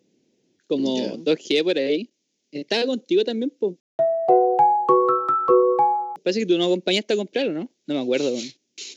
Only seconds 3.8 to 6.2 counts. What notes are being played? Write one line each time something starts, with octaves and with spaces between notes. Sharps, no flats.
E5
F#4 B4 F#5
G#5
F#4 B4 C#6
E6
E6
F#4 B4 C#6
G#5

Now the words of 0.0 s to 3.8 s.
como Ya. 2G por ahí. Estaba contigo también, pues.